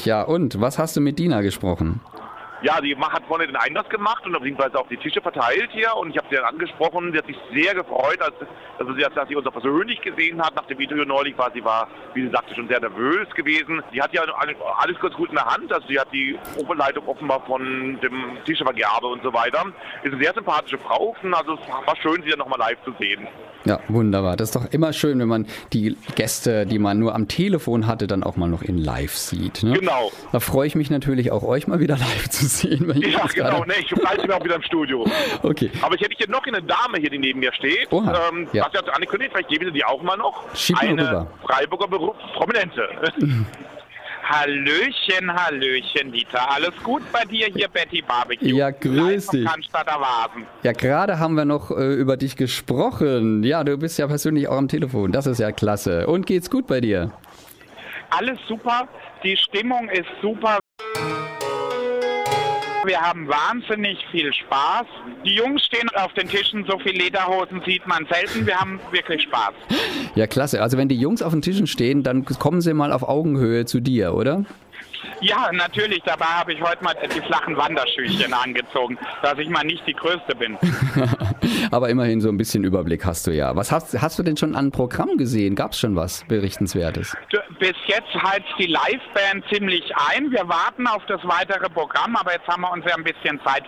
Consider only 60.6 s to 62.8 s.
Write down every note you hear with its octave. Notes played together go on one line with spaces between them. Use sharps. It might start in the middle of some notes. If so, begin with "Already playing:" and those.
A3
D#3
D#4
C#3 B4
B3
G#4
C#3
D3 G#4
G#4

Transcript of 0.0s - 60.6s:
Ja, und was hast du mit Dina gesprochen? Ja, die hat vorne den Einlass gemacht und beziehungsweise auch die Tische verteilt hier und ich habe sie dann angesprochen. Sie hat sich sehr gefreut, als, also sie, dass sie uns auch persönlich gesehen hat. Nach dem Video neulich war sie, war, wie sie sagte, schon sehr nervös gewesen. Sie hat ja alles ganz gut in der Hand. Also sie hat die Oberleitung offenbar von dem Tischevergabe und so weiter. Ist eine sehr sympathische Frau. Also es war schön, sie dann nochmal live zu sehen. Ja, wunderbar. Das ist doch immer schön, wenn man die Gäste, die man nur am Telefon hatte, dann auch mal noch in live sieht. Ne? Genau. Da freue ich mich natürlich auch, euch mal wieder live zu sehen. Wenn ja, genau. Nee, ich bin auch wieder im Studio. Okay. Aber ich hätte hier noch eine Dame hier, die neben mir steht. Oha, ähm, ja. Was ja angekündigt, vielleicht gebe ich die auch mal noch. Schieb eine rüber. Freiburger Beruf Prominente. Hallöchen, Hallöchen, Dieter. Alles gut bei dir hier, Betty Barbecue? Ja, grüß dich. Ja, gerade haben wir noch äh, über dich gesprochen. Ja, du bist ja persönlich auch am Telefon. Das ist ja klasse. Und geht's gut bei dir? Alles super. Die Stimmung ist super.